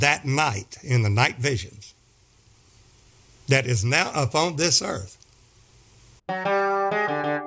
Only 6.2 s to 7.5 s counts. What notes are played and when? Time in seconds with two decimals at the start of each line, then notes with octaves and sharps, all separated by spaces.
6.29 F#3
6.45 G3
6.91 G#3
7.08 D3
7.24 D3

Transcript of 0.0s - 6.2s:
that night in the night visions that is now upon this earth